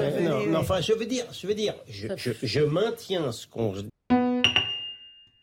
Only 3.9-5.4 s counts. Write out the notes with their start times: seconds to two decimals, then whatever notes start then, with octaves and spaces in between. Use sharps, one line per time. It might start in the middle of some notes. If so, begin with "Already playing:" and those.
4.10 B3
4.44 F7
4.56 F7